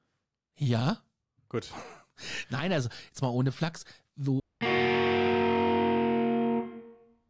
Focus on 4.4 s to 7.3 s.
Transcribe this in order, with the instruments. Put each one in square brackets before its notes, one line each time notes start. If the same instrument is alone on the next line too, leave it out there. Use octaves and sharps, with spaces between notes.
[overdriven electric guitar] A#3 F#4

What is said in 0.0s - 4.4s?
Ja. Gut. Nein, also jetzt mal ohne Flachs.